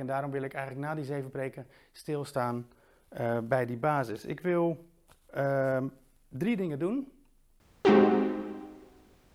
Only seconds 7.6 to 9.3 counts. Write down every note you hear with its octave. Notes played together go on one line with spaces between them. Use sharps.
G#3 C4 D#4 F#4 G4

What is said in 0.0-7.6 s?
En daarom wil ik eigenlijk na die zeven preken stilstaan bij die basis. Ik wil ehm, drie dingen doen.